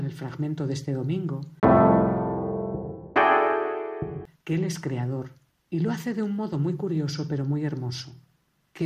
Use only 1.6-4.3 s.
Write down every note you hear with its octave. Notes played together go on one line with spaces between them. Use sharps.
C2 F2 A2 A3
E4 F#4 G#4 A4 D5 G5